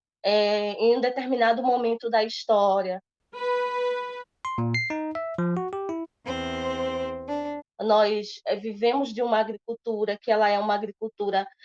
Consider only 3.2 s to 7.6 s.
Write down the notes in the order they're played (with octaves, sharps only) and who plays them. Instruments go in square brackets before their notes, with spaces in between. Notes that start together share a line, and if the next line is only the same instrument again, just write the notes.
[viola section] B4
[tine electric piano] C6
A#2
C7
D#4
E5
F3
F#4
G4
E4
[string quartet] E2 C4 C5
D4